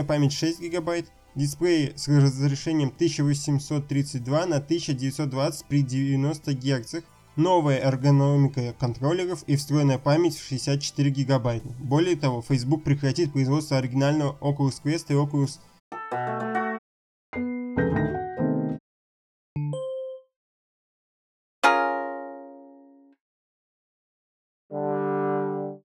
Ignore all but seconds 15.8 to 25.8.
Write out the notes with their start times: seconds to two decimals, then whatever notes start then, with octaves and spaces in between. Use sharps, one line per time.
15.92 A4
16.11 B2
16.27 A3
16.40 A3
16.55 F#4
17.33 B3 C7
17.76 F1 C#2 A4 B4 G6 A#6
17.92 D2 A2 D#3 A#6
18.10 F#4 F#5
18.37 C3 D#3 A3 B3 C5
19.56 D3
19.73 C5
21.63 C#4 F4 G#4 A#4
24.72 D3 G3